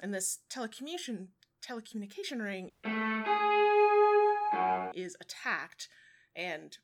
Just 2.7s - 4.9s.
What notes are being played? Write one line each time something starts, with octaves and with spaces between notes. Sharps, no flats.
A3
G#4 G#5
F#2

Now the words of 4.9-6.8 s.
is attacked and